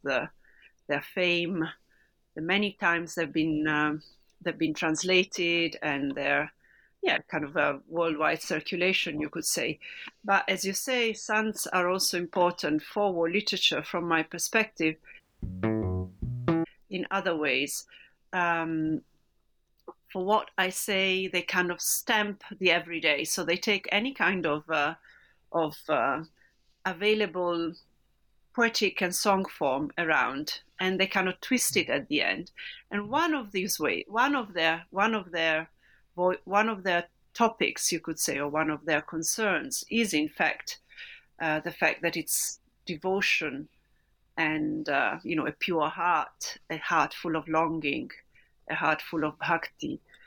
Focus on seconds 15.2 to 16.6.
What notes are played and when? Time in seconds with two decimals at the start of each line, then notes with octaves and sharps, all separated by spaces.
15.43 F#2
15.63 A2
15.82 F#2
16.22 B2
16.48 E3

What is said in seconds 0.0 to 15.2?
the, their fame. The many times they've been um, they've been translated and they're yeah kind of a worldwide circulation you could say but as you say sants are also important for world literature from my perspective